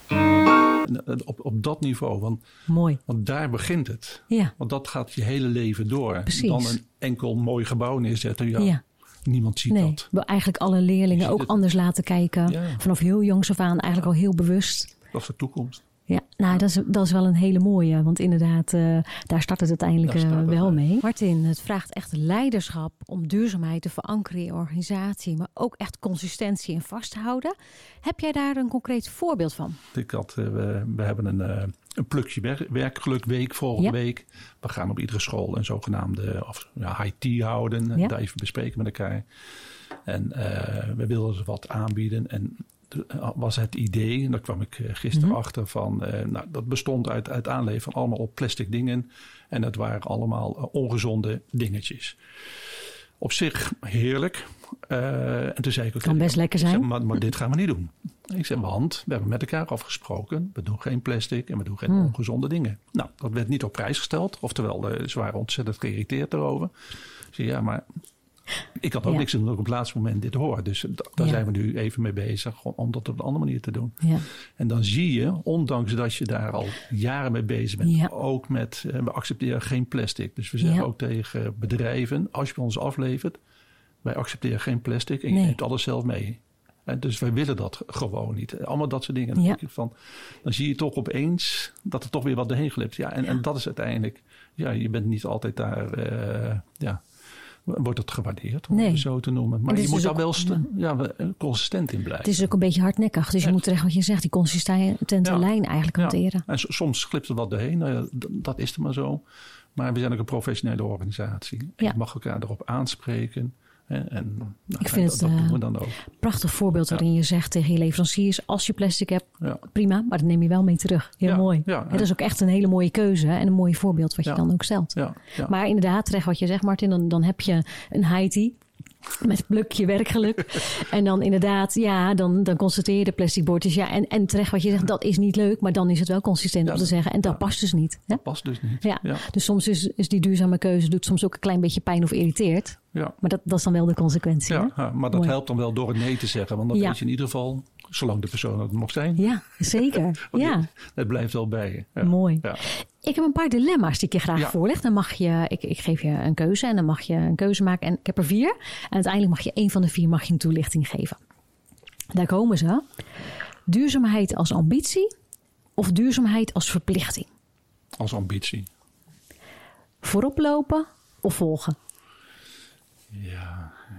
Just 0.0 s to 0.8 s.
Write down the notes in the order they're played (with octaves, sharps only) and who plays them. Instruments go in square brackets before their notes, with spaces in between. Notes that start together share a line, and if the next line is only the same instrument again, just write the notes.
[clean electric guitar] G2 D3 [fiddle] D#4
[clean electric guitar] B3 G4 A4 [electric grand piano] C#6 F6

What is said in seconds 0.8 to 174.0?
op, op dat niveau. Want, mooi. want daar begint het. Ja. Want dat gaat je hele leven door. Precies. Dan een enkel mooi gebouw neerzetten. Ja, ja. Niemand ziet nee, dat. We eigenlijk alle leerlingen ook anders laten kijken. Vanaf heel jongs af aan eigenlijk al heel bewust. Dat is de toekomst. Ja, nou, dat is, dat is wel een hele mooie. Want inderdaad, uh, daar start het uiteindelijk uh, wel mee. Martin, het vraagt echt leiderschap om duurzaamheid te verankeren in je organisatie. Maar ook echt consistentie en vasthouden. Heb jij daar een concreet voorbeeld van? Ik had, uh, we, hebben een, een plukje wer werkgelukweek volgende ja. week. We gaan op iedere school een zogenaamde of, ja, high tea houden. Ja. Daar even bespreken met elkaar. En we wilden ze wat aanbieden. En was het idee, en daar kwam ik gisteren mm -hmm. achter, van, uh, nou, dat bestond uit, uit aanleveren van allemaal op plastic dingen. En dat waren allemaal uh, ongezonde dingetjes. Op zich heerlijk. Uh, en toen zei ik ook. Kan best lekker zijn. Zeg, maar, maar, dit gaan we niet doen. Ik zeg, want we hebben met elkaar afgesproken. We doen geen plastic en we doen geen mm. ongezonde dingen. Nou, dat werd niet op prijs gesteld. Oftewel, ze waren ontzettend geïrriteerd erover. Ik zei, ja, maar ik had ook ja. niks doen dat ik op het laatste moment dit hoor. Dus daar ja. zijn we nu even mee bezig om dat op een andere manier te doen. Ja. En dan zie je, ondanks dat je daar al jaren mee bezig bent, ook met, we accepteren geen plastic. Dus we zeggen ook tegen bedrijven, als je ons aflevert, wij accepteren geen plastic en je nee. neemt alles zelf mee. En dus wij willen dat gewoon niet. Allemaal dat soort dingen. Ja. Van, dan zie je toch opeens dat er toch weer wat doorheen glipt. Ja, en, en dat is uiteindelijk, ja, je bent niet altijd daar, uh, ja, wordt het gewaardeerd, om nee. het zo te noemen. Maar je moet daar wel ja, consistent in blijven. Het is ook een beetje hardnekkig. Dus je moet terecht wat je zegt, die consistente ja. lijn eigenlijk hanteren. En soms glipt er wat doorheen. Nou dat is er maar zo. Maar we zijn ook een professionele organisatie. En je mag elkaar erop aanspreken. En, nou, ik vind dat, het dat doen we uh, dan ook. prachtig voorbeeld waarin je zegt tegen je leveranciers: als je plastic hebt, ja. prima, maar dat neem je wel mee terug. Heel Ja, mooi. ja, dat is ook echt een hele mooie keuze en een mooi voorbeeld wat je dan ook stelt. Maar inderdaad, terecht wat je zegt, Martin, dan, dan heb je een Haiti. Met plukje werkgeluk. en dan inderdaad, ja, dan, dan constateer je de plastic bordjes. Ja, en, en terecht wat je zegt, dat is niet leuk. Maar dan is het wel consistent Ja, om te zeggen. En dat ja. past dus niet. Hè? past dus niet. Ja. ja. Dus soms is, is die duurzame keuze doet soms ook een klein beetje pijn of irriteert. ja. Maar dat, dat is dan wel de consequentie. Ja, hè? maar dat Mooi. helpt dan wel door het nee te zeggen. Want dan weet je in ieder geval, zolang de persoon het nog zijn, Ja, zeker. ja. het blijft wel bij je. Ja. Mooi. Ja. Ik heb een paar dilemma's die ik je graag Ja. voorleg. Dan mag je, ik, ik geef je een keuze en dan mag je een keuze maken. En ik heb er vier. En uiteindelijk mag je één van de vier mag je een toelichting geven. Daar komen ze. Duurzaamheid als ambitie of duurzaamheid als verplichting? Als ambitie. Voorop lopen of volgen? Ja,